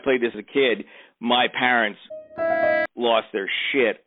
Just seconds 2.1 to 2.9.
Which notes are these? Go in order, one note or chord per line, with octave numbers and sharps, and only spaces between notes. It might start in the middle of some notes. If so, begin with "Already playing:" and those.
Already playing: D#5
E4 E5
F5
D#5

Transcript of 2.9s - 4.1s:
lost their shit